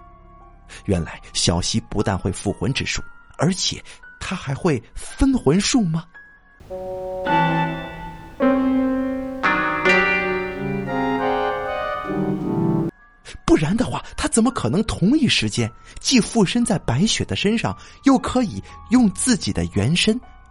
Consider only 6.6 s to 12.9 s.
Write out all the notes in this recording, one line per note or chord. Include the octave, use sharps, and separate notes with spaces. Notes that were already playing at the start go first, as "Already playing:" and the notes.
F#3
E3 C4 A5 F#6
C4 C#4
D#3 F#3 D4
F#3 D4 G4
C#3 G3
C4 G#4 F5 A#5
G#4 C5 D5 F#5 G5
D5 D#5 F#5
D3 D#3 F#3 G3
B2 D3 E3 G3 A3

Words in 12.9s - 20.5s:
不然的话，他怎么可能同一时间既附身在白雪的身上，又可以用自己的原身